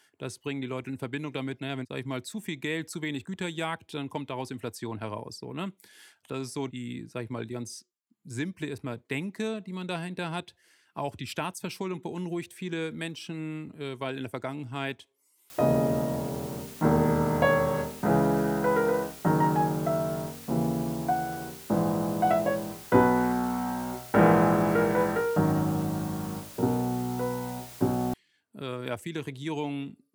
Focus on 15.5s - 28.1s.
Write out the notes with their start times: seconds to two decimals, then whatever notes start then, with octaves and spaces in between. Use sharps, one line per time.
15.58 E1 D#2 C#3 E3 D#5
16.81 E1 D#2 D#3
17.42 C#5
18.03 C#2 C#3 E3
18.64 B4
18.76 A#4
18.89 B4
19.25 F#1 F#2 D#3 A#5
19.40 A#5
19.56 G#5
19.86 E5
20.48 D#2 C#3 E3
21.08 F#5
21.70 A#1 G#2 E3
22.22 F#5
22.31 E5
22.46 C#5
22.92 B1 B2 B4
24.14 A#1 G#2 E3 A#4
24.75 A#4
24.95 B4
25.16 A#4
25.36 G#1 F#2 D#3
26.58 B1 B2 A#4
27.19 B4
27.81 B1 B2